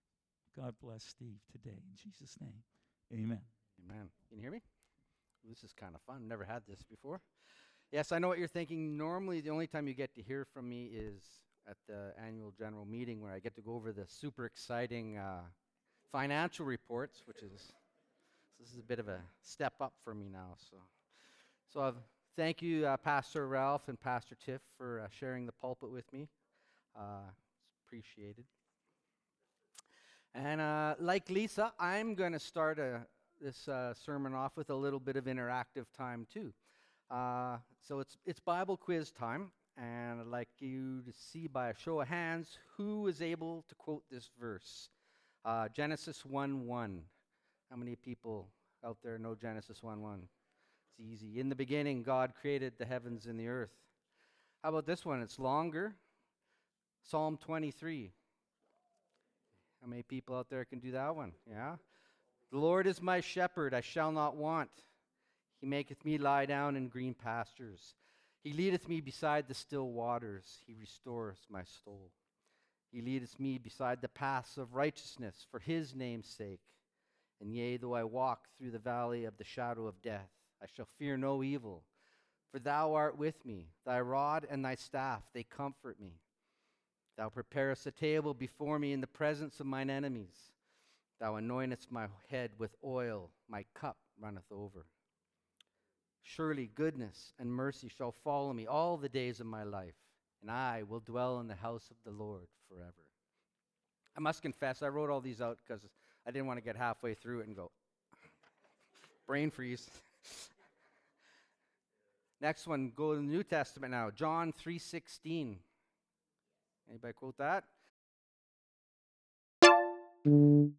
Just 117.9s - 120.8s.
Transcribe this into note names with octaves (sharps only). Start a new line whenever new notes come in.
F4 D5 A5
D3